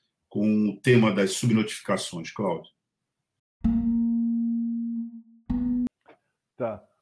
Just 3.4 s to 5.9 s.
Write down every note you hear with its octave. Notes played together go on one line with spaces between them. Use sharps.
A#3
B3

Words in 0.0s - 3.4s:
com o tema das subnotificações, Cláudio?